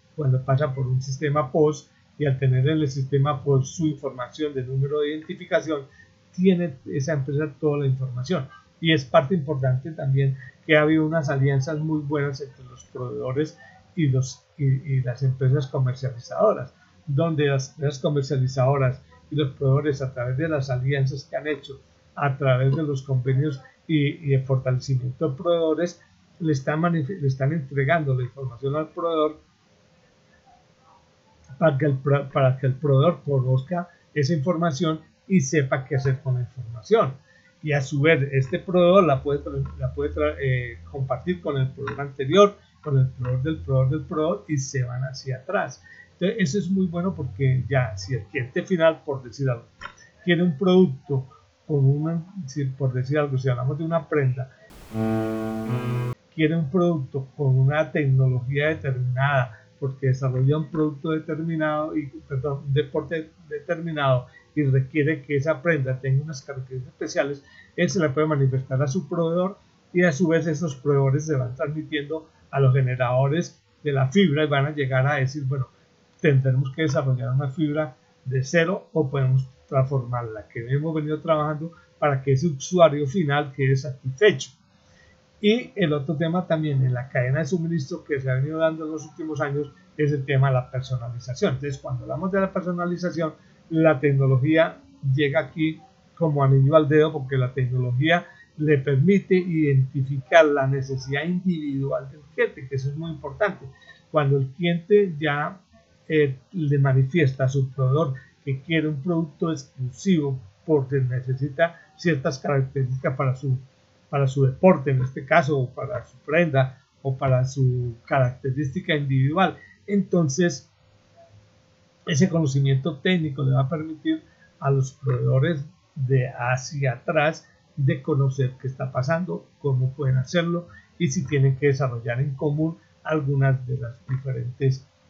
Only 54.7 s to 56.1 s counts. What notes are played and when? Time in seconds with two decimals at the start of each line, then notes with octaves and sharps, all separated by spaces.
54.91 A2
55.66 B2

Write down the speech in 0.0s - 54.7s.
cuando pasa por un sistema POS y al tener en el sistema POS su información de número de identificación, tiene esa empresa toda la información. Y es parte importante también que ha habido unas alianzas muy buenas entre los proveedores y, los, y, las empresas comercializadoras, donde las empresas comercializadoras y los proveedores a través de las alianzas que han hecho, a través de los convenios y, y el fortalecimiento de proveedores, le están, le están entregando la información al proveedor para que, el, para que el proveedor conozca esa información y sepa qué hacer con la información. Y a su vez, este proveedor la puede, la puede eh, compartir con el proveedor anterior, con el proveedor del proveedor del proveedor y se van hacia atrás. Entonces, eso es muy bueno porque ya, si el cliente final, por decir algo, quiere un producto con una, por decir algo, si hablamos de una prenda,